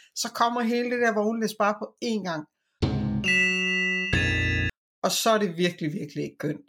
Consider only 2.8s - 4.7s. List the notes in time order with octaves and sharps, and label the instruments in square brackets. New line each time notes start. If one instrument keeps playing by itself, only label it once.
[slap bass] C#2 G#2 C3
[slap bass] F#3 [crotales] B6 E7 F7
[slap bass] A#1 F2 D#3 [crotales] G#6 A6 D#7